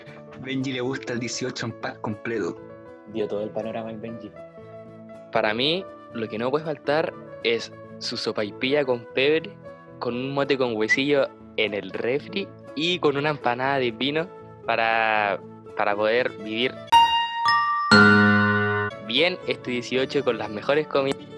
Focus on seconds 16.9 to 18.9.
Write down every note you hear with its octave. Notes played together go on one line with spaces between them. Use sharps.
A#5 F7
D6 A#6
G#2 F6 F#6